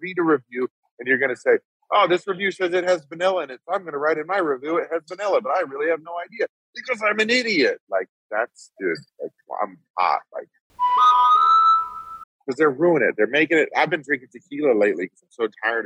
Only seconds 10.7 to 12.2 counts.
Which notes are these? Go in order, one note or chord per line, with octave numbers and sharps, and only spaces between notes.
B5
D#6
D#6
E6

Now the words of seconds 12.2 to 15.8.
because they're ruining it. They're making it. I've been drinking tequila lately because I'm so tired